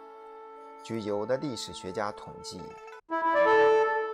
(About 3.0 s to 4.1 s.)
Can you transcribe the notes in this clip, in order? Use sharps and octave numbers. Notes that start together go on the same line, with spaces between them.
E4
E4
D5
A4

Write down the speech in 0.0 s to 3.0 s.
据有的历史学家统计，